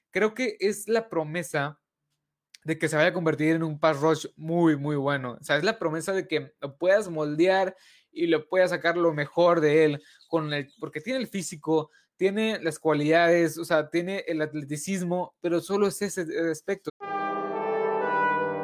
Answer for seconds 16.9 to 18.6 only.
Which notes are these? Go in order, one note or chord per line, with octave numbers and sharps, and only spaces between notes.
G#1 G#2 E3 G3 G4
A4
G2 D#3 G3 B4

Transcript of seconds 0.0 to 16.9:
Creo que es la promesa de que se vaya a convertir en un pass rush muy, muy bueno. O sea, es la promesa de que lo puedas moldear y lo puedas sacar lo mejor de él, con el, porque tiene el físico, tiene las cualidades, o sea, tiene el atleticismo, pero solo es ese aspecto.